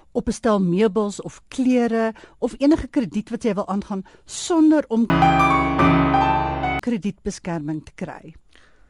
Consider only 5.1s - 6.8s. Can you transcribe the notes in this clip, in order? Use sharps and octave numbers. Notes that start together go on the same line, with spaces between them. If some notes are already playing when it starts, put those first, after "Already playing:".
Already playing: C#2 C#3 E3 B5
G5
D6
C#6
C#2 C#3 E3 D6
G5
A5
F#5